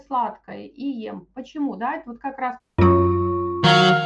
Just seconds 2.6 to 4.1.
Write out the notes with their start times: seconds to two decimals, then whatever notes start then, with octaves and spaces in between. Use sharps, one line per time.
2.78 F#2 F#3 F4 C#6
3.64 D#3 F#3 F5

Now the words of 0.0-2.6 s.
сладкое и ем. Почему? Да, это вот как раз